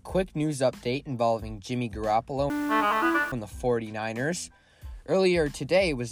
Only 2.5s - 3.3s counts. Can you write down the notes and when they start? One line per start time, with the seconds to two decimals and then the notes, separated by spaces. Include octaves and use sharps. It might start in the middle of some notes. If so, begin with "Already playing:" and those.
Already playing: D4
2.70 A3
2.81 G#3
2.92 A3
3.01 B3 E4
3.14 D4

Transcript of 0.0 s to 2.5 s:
quick news update involving Jimmy Garoppolo